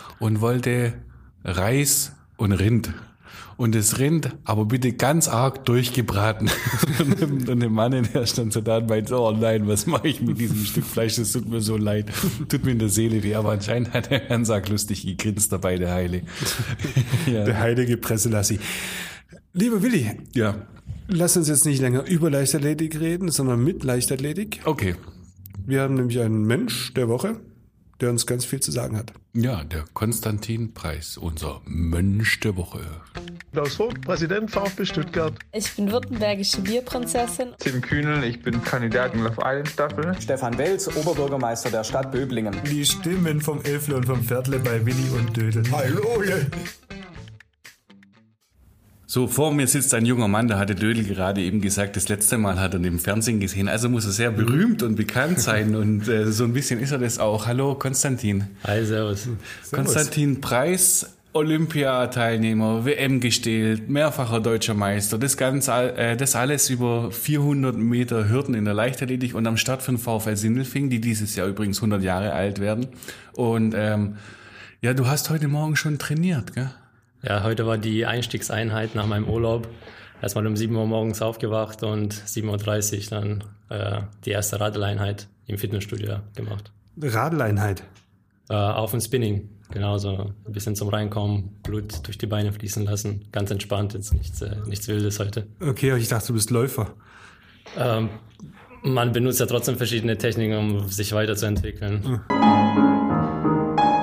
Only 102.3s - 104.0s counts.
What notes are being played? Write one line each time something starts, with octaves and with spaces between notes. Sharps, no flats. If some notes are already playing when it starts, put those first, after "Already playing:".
Already playing: G#3 C#4 G#4 B5
G#2 G#5
G#3 C#4
D#2
D#3 G#3
G#5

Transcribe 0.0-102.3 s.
und wollte Reis und Rind. Und das Rind, aber bitte ganz arg durchgebraten. und der Mann, der stand so da und meinte, oh nein, was mache ich mit diesem Stück Fleisch? Das tut mir so leid. Tut mir in der Seele weh. Aber anscheinend hat er ganz arg lustig gegrinst dabei, der Heile. ja. Der heilige Presselassi. Lieber Willi, ja. lass uns jetzt nicht länger über Leichtathletik reden, sondern mit Leichtathletik. Okay. Wir haben nämlich einen Mensch der Woche, der uns ganz viel zu sagen hat. Ja, der Konstantin Preis, unser Mönch der Woche. Klaus Vogt, Präsident VfB Stuttgart. Ich bin württembergische Bierprinzessin. Tim Kühnel, ich bin Kandidat in Love Island Staffel. Stefan Welz, Oberbürgermeister der Stadt Böblingen. Die Stimmen vom Elfle und vom Viertle bei Willi und Dödel. Hallo! So, vor mir sitzt ein junger Mann, da hatte Dödel gerade eben gesagt, das letzte Mal hat er im Fernsehen gesehen, also muss er sehr berühmt und bekannt sein und äh, so ein bisschen ist er das auch. Hallo Konstantin. Hi, servus. Konstantin Preis, Olympiateilnehmer, WM gestellt, mehrfacher deutscher Meister, das ganz, äh, das alles über 400 Meter Hürden in der Leichtathletik und am Start von VfL Sindelfing, die dieses Jahr übrigens 100 Jahre alt werden. Und ähm, ja, du hast heute Morgen schon trainiert, gell? Ja, heute war die Einstiegseinheit nach meinem Urlaub. Erstmal um 7 Uhr morgens aufgewacht und 7.30 Uhr dann äh, die erste Radeleinheit im Fitnessstudio gemacht. Radeleinheit. Äh, auf dem Spinning, genau so ein bisschen zum Reinkommen, Blut durch die Beine fließen lassen. Ganz entspannt, jetzt nichts, äh, nichts Wildes heute. Okay, ich dachte, du bist Läufer. Ähm, man benutzt ja trotzdem verschiedene Techniken, um sich weiterzuentwickeln.